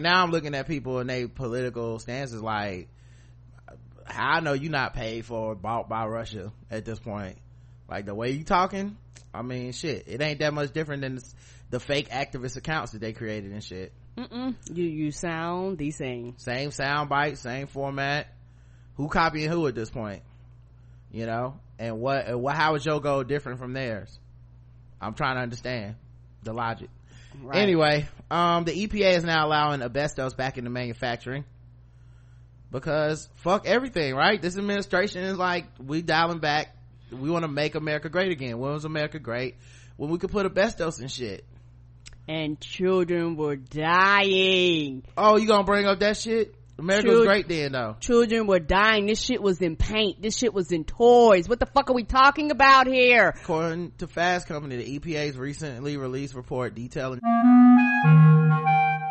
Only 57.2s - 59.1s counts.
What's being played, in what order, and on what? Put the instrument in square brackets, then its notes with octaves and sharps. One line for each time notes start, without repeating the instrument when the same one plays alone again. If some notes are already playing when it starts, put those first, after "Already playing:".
[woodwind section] A#3
B3
G#5
D#3
D#3
G5